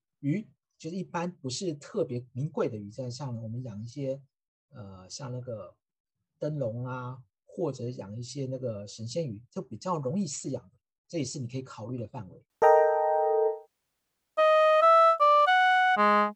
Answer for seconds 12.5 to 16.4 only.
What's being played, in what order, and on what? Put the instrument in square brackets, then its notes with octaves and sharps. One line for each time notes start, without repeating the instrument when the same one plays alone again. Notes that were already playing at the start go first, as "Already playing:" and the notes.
[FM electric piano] A4 A#4 D#5 G5 A#5
[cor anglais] D#5
E5
D5
F#5
G#3